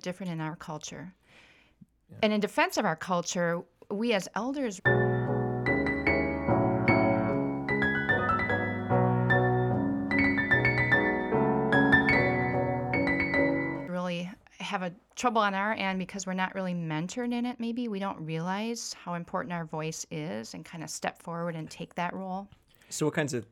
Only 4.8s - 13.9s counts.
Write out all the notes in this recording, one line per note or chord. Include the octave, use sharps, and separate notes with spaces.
B1 B2 G#3 A6
B1 B2 G#3
D#2 C#3 G#3 C#4 E4 B6
B6
D#2 C#3 G#3 C#4 E4 C#7
B1 A2 F#3 C#4 E4
B1 A2 F#3 C#4 E4 C#7
C#2 C#3 G#3
C#2 C#3 G#3 B6
G#6
F#6
G#1 G#2 F#3 B3 A6
D#6
E6
B6
G#1 G#2 F#3 B3 G#6
B1 B2 F#3
B1 B2 F#3 A6
G#1 F#2 C#3
G#1 F#2 C#3 B6
C#7
B6
A6
B1 B2 G#3 D#4 A6
C#7
B6
B1 B2 G#3 D#4 A6
C#2 C#3 F#3 A3
C#2 C#3 F#3 A3 G#6
A6
C#7
F#1 E2 B2 F#3 B6
F#1 E2 B2 F#3
F#1 F#2 E3 C#7
B6
C#7
F#1 F#2 E3 B6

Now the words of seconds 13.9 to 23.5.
really have a trouble on our end because we're not really mentored in it maybe we don't realize how important our voice is and kind of step forward and take that role so what kinds of,